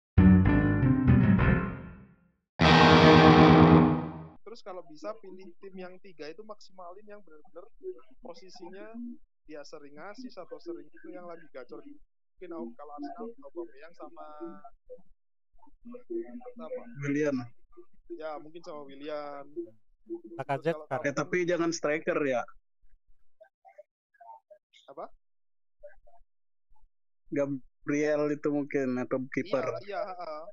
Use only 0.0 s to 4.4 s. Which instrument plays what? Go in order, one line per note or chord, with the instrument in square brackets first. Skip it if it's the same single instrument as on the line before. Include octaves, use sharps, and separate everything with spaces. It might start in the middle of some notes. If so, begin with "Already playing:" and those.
[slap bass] F#2 F#3 D4
G#1 C4 D4
C3 C4
E2 B2 G3 B3
G#2 C3 F#3
E1 C2 F3
[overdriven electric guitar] E2 D#3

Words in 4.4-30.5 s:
terus kalau bisa pilih tim yang tiga itu maksimalin yang benar-benar posisinya dia sering ngasih atau sering itu yang lagi gacor mungkin au- kalau Arsenal Aubameyang sama apa William. Ya mungkin sama William kan. Eh tapi jangan striker ya. Apa? Gabriel itu mungkin atau kiper. iya iya